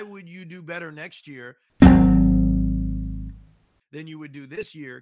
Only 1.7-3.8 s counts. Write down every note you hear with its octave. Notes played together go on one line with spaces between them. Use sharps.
G#1 E2 F#3 C4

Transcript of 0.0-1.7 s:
would you do better next year